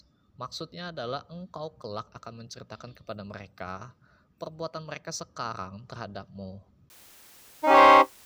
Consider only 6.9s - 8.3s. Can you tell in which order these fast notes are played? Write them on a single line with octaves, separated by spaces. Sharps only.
D#4 C#4 G4 C#5 C5